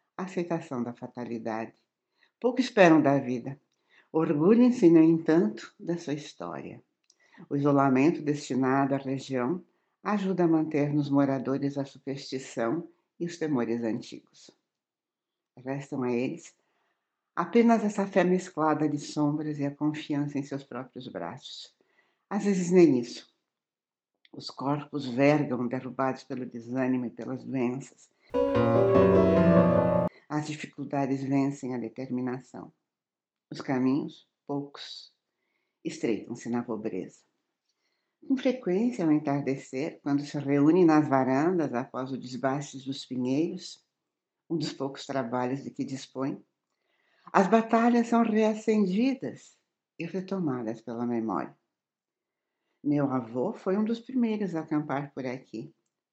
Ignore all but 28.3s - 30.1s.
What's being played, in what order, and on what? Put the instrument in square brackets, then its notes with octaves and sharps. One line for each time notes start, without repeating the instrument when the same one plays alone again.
[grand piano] C#4 [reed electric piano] B4
[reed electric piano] B4
[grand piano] A#2
[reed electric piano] C#5
[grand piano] G3 [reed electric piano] D5
[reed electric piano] C#5
[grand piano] F#2
[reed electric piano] B4
[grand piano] E4 [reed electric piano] A#4
[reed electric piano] B4
[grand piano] F3 [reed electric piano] C5
[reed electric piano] D5
[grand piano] B2 [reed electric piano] C#5
[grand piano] B2